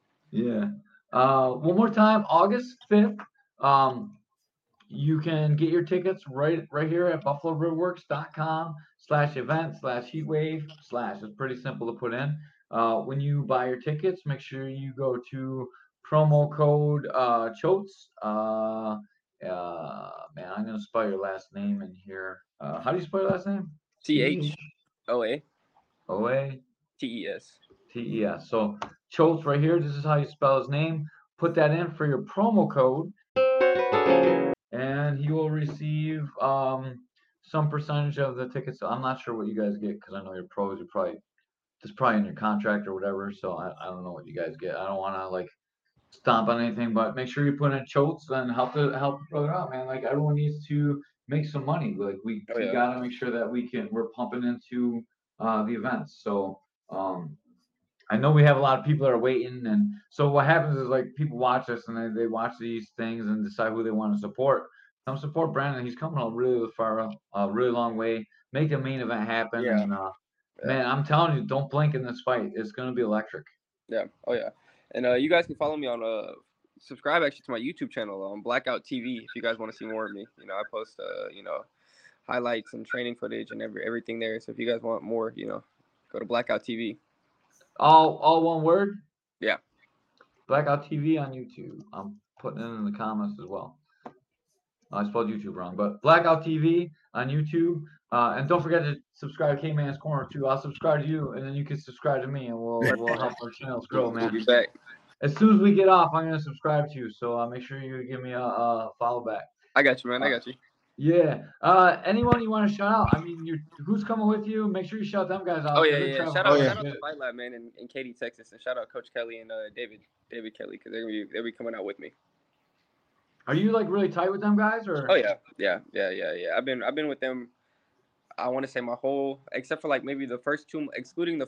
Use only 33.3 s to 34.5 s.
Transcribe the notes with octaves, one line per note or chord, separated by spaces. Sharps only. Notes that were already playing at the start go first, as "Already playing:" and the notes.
C4
F#4 C5 C#5
F#4 B4
D4 G#4 A4 C#5
C#3 F3 A#3 C#4
E3 F#3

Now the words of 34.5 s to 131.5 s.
and he will receive um some percentage of the tickets. I'm not sure what you guys get because I know you're pros. You're probably just probably in your contract or whatever. So I, I don't know what you guys get. I don't want to like stomp on anything, but make sure you put in Choates and help the help the brother out, man. Like everyone needs to make some money. Like we, Oh, we gotta make sure that we can we're pumping into uh the events. So um I know we have a lot of people that are waiting and so what happens is like people watch us and they, they watch these things and decide who they want to support. Come support Brandon. He's coming a really far a really long way. Make the main event happen. Yeah. And uh Yeah. man, I'm telling you, don't blink in this fight. It's gonna be electric. Yeah. Oh yeah. And uh, you guys can follow me on uh, subscribe actually to my YouTube channel on Blackout TV if you guys want to see more of me. You know, I post uh, you know, highlights and training footage and every everything there. So if you guys want more, you know, go to Blackout TV. All all one word? Yeah. Blackout TV on YouTube. I'm putting it in the comments as well. I spelled YouTube wrong, but Blackout TV on YouTube. Uh, and don't forget to subscribe to Caveman's Corner too. I'll subscribe to you, and then you can subscribe to me, and we'll we'll help our channels grow, We'll man. be back. As soon as we get off, I'm gonna subscribe to you. So uh, make sure you give me a, a follow back. I got you, man. I got you. Yeah. Uh, anyone you want to shout out? I mean, you who's coming with you? Make sure you shout them guys out. Oh yeah, yeah. traveling Shout Oh, out, yeah. shout out to Fight Lab, man, in, in Katy, Texas, and shout out Coach Kelly and uh, David, David Kelly, because they're gonna be they'll be coming out with me. Are you like really tight with them guys, or? Oh yeah, yeah, yeah, yeah, yeah. I've been I've been with them. I want to say my whole, except for like maybe the first two, excluding the